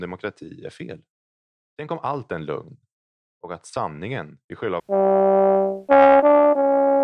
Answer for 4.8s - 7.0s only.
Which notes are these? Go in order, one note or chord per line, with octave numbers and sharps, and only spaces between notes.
G3
C#4
D4
C#4